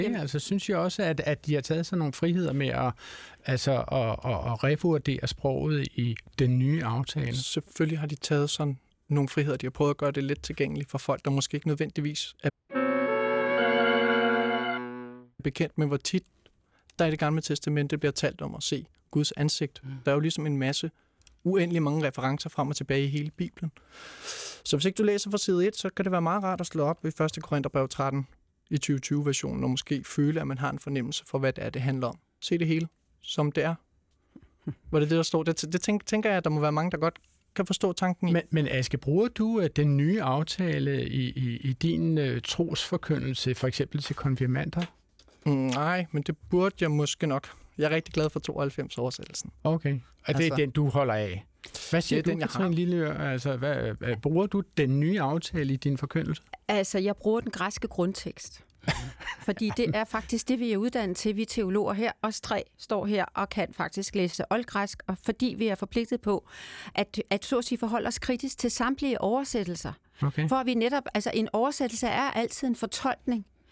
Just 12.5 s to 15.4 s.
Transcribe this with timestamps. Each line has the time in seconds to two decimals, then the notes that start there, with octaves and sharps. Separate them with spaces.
12.75 B2 C4 C#5
13.08 A4
13.58 A#3 F5 F#6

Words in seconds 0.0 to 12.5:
Jamen. Altså, synes jeg også, at, at de har taget sig nogle friheder med at, altså, at, at, at revurdere sproget i den nye aftale? Selvfølgelig har de taget sådan nogle friheder. De har prøvet at gøre det let tilgængeligt for folk, der måske ikke nødvendigvis er